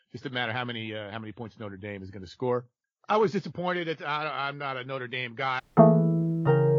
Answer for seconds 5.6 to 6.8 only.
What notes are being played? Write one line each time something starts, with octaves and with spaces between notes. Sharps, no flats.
E3 A3 A#3 G#4
C#3 A#4 G5